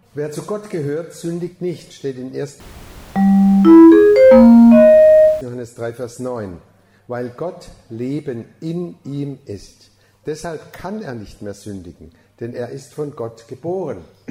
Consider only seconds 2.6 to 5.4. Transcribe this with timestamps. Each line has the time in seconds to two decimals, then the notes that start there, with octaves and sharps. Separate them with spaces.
3.16 G3
3.65 E4
3.92 G#4
4.16 C5
4.31 A#3
4.71 D#5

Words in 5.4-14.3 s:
Johannes 3, Vers 9, weil Gott Leben in ihm ist. Deshalb kann er nicht mehr sündigen, denn er ist von Gott geboren.